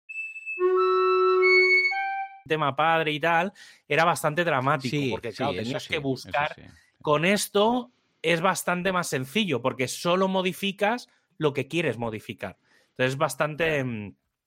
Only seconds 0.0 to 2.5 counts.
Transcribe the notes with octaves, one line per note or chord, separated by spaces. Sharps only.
E7
F#4
E6
C#7
G5